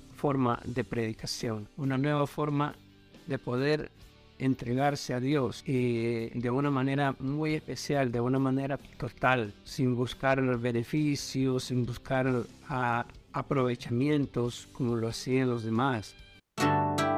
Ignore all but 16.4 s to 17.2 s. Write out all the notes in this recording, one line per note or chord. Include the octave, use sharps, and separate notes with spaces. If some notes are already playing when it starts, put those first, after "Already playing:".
G2 D3 A3 F#4 A4
E4 G4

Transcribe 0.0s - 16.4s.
forma de predicación, una nueva forma de poder entregarse a Dios y de una manera muy especial, de una manera total, sin buscar beneficios, sin buscar a, aprovechamientos como lo hacían los demás